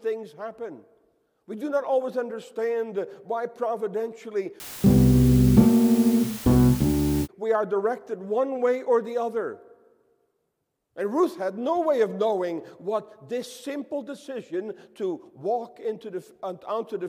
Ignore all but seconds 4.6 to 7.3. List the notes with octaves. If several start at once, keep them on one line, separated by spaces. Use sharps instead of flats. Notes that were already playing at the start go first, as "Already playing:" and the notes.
C2 B2 G3
B2 A3 A#3
C2 B2
D2